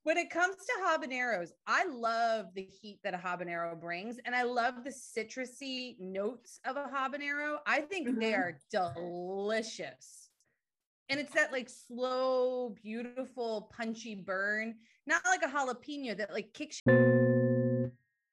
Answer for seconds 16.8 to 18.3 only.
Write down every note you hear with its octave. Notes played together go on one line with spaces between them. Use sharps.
B2 A#3 B3 F#4 C5 A6